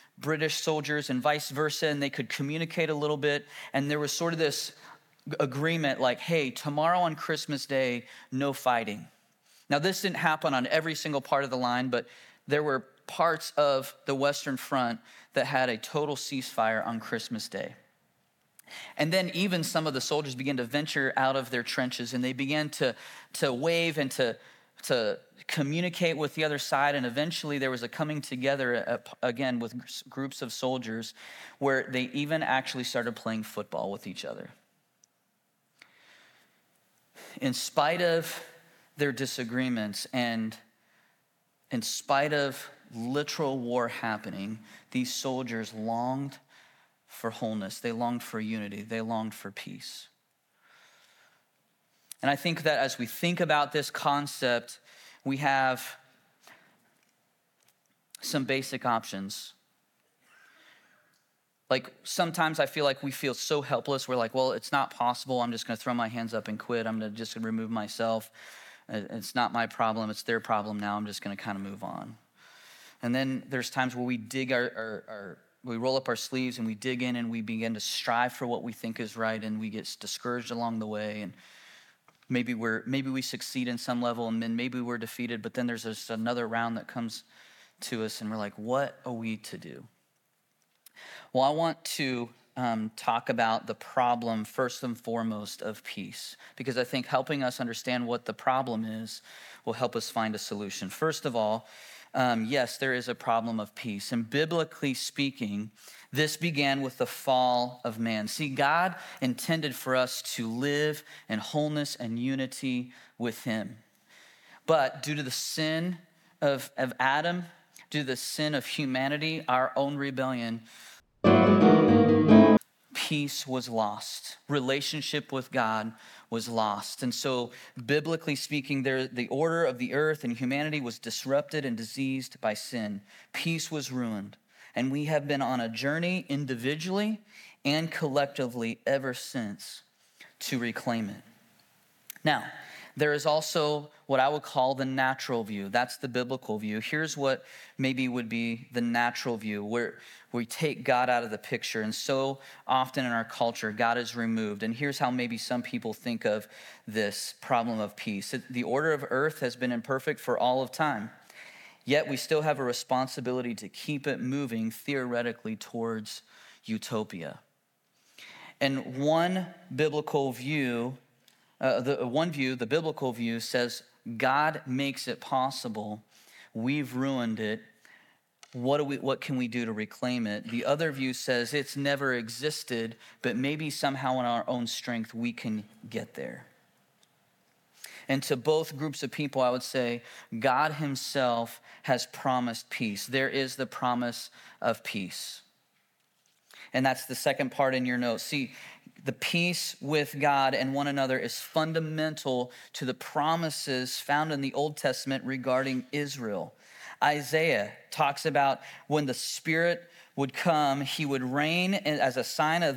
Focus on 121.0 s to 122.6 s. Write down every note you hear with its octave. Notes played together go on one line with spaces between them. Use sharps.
F#3 A#3 E4 C5 D5
G#3 D5
D2 D#3 E3 F#4 A#4
D#3 A#3
D#3
A3 C4 C#4 D#4 E4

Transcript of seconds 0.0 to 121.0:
British soldiers and vice versa, and they could communicate a little bit. And there was sort of this agreement like, hey, tomorrow on Christmas Day, no fighting. Now, this didn't happen on every single part of the line, but there were parts of the Western Front that had a total ceasefire on Christmas Day. And then even some of the soldiers began to venture out of their trenches and they began to, to wave and to, to communicate with the other side. And eventually there was a coming together again with groups of soldiers where they even actually started playing football with each other. In spite of their disagreements and in spite of literal war happening, these soldiers longed for wholeness, they longed for unity, they longed for peace. And I think that as we think about this concept, we have some basic options. Like sometimes I feel like we feel so helpless. We're like, well, it's not possible. I'm just going to throw my hands up and quit. I'm going to just remove myself. It's not my problem. It's their problem now. I'm just going to kind of move on. And then there's times where we dig our, our, our, we roll up our sleeves and we dig in and we begin to strive for what we think is right and we get discouraged along the way and maybe we're maybe we succeed in some level and then maybe we're defeated but then there's this another round that comes to us and we're like what are we to do? Well i want to um, talk about the problem first and foremost of peace because i think helping us understand what the problem is will help us find a solution. First of all um, yes, there is a problem of peace. And biblically speaking, this began with the fall of man. See, God intended for us to live in wholeness and unity with Him. But due to the sin of, of Adam, due to the sin of humanity, our own rebellion,